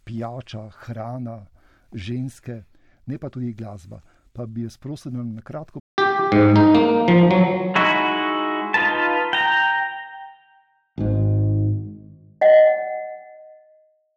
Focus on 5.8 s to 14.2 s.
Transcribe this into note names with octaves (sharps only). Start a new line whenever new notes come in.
G4
G#2
D#4
A#3
F3
F#3
G#3 D#4 E4 F#4
D#4 F4 B4 A5
G5 A#5
G#1 G#2
D#5 F#5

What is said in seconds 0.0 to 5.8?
pijača, hrana, ženske, ne pa tudi glasba. Pa bi jaz prosil, da nam na kratko